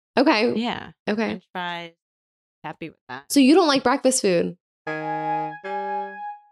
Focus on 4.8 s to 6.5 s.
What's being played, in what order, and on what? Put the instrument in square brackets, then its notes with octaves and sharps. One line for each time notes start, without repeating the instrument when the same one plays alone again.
[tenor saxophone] D#3 [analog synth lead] G#5
[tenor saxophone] G3 [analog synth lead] G#5